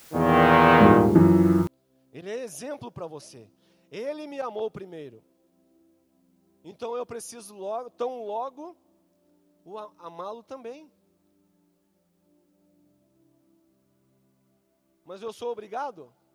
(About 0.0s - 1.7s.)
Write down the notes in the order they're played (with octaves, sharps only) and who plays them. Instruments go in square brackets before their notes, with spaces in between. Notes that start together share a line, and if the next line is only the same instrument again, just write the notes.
[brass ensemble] E2 A#2 D#3
[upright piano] D#1 G#2 F3
F#2 E3 F3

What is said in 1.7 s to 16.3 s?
Ele é exemplo para você. Ele me amou primeiro. Então eu preciso logo, tão logo, amá-lo também. Mas eu sou obrigado?